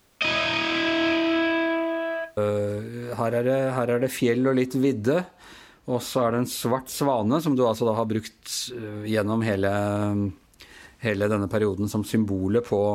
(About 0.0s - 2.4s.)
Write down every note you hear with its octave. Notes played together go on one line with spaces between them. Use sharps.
E4 D#5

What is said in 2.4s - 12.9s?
her er, det, her, er det, fjell og litt vidde. Og så er det en svart svane, som du altså da har brukt gjennom hele hele denne perioden som symbolet på